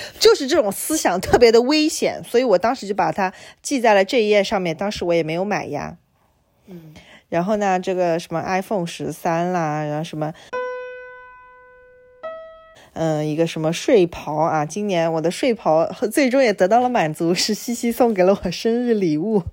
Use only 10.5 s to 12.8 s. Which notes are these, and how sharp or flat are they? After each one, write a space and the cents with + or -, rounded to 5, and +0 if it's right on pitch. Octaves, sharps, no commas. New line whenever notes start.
B4 +25
E5 -35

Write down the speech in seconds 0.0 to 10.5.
就是这种思想特别的危险，所以我当时就把它记在了这一页上面。当时我也没有买呀。嗯，然后呢，这个什么 iPhone 十三啦，然后什么，